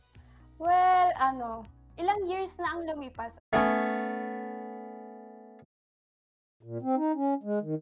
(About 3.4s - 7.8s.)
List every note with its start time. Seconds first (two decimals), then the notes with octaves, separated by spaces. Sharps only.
3.53 A3 B3 C#4
6.63 A#2
6.82 C4
6.96 D#4
7.15 C#4
7.43 G#3
7.62 D#3